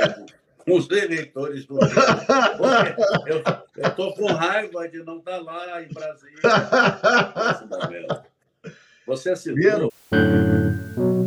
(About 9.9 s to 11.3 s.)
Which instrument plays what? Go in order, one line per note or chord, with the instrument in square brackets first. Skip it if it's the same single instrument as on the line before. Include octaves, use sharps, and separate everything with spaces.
[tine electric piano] F#2 A2 D3 F#3 F#6 G6
B2 F#3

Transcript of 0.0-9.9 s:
com os eleitores do Rio. eu estou com raiva de não estar tá lá em Brasília. Você citou...